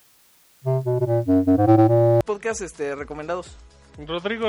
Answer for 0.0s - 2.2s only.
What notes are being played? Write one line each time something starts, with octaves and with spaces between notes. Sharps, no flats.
C3
B2
B2
A#2
F#2
F#2
G#2
A2
A2
A#2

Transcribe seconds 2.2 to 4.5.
podcasts este recomendados. Rodrigo